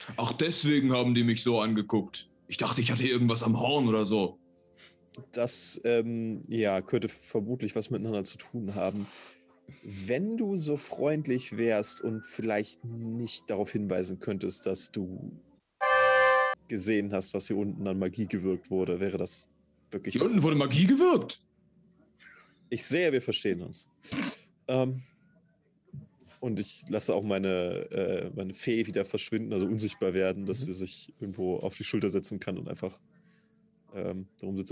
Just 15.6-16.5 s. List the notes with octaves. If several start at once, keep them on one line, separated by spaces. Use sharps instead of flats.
C5 D5 G5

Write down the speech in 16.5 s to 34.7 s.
gesehen hast, was hier unten an Magie gewirkt wurde, wäre das wirklich. Hier unten wurde Magie gewirkt. Ich sehe, wir verstehen uns. Ähm, und ich lasse auch meine, äh, meine Fee wieder verschwinden, also unsichtbar werden, dass sie sich irgendwo auf die Schulter setzen kann und einfach ähm, darum sitzt.